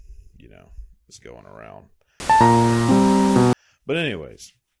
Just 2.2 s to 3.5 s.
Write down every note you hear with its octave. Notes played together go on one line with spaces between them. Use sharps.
A5
A#2 A#5
G3 C4
B2